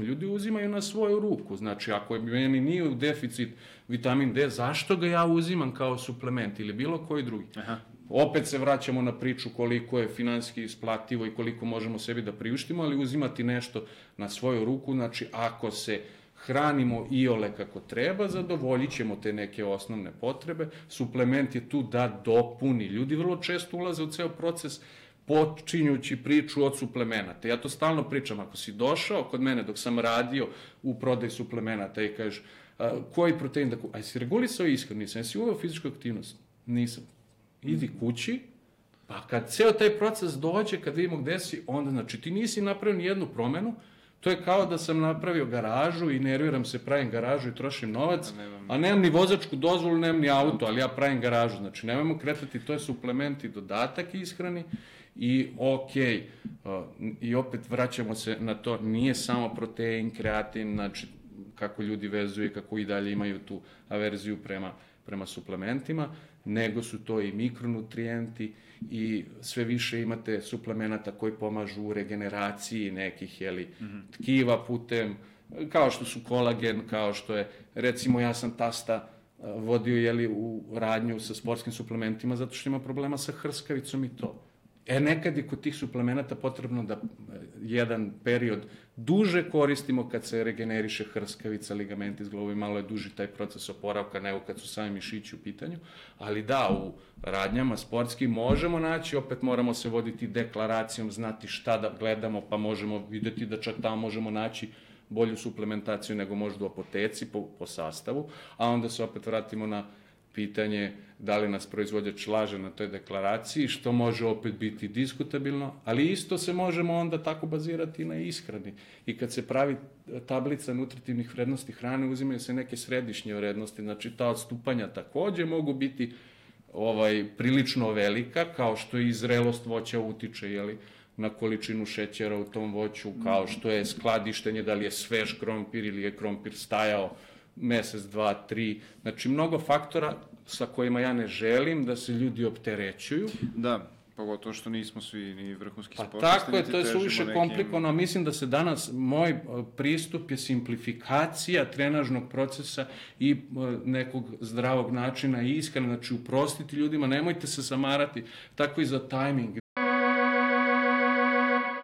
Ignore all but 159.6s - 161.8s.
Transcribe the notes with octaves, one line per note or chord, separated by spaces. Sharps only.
B3 C#5